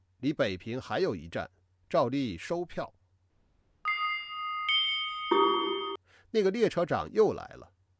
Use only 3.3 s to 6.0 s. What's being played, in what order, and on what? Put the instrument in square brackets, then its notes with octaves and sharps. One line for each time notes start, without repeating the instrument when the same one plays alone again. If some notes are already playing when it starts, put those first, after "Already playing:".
[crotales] D#6 C7
C#7 G7
[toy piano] E4 G4 D#6